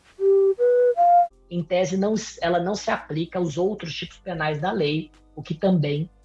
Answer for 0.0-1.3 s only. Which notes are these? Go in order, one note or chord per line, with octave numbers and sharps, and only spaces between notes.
G4
B4
F5